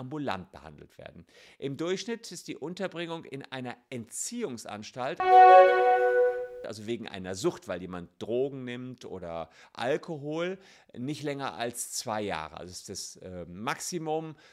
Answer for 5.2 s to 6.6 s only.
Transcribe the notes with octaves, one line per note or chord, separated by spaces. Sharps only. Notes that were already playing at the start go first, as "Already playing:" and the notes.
Already playing: F#4
B4
C#5
B4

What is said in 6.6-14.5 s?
also wegen einer Sucht, weil jemand Drogen nimmt oder Alkohol, nicht länger als zwei Jahre. Also ist das äh, Maximum.